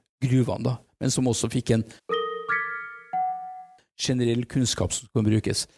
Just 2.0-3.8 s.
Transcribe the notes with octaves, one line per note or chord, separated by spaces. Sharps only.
A4 A#4 D#6 A#6 G7
D6 F6 G#6 A6 B6 C#7
F#5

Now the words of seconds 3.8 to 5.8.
generell kunnskap som kunne brukes.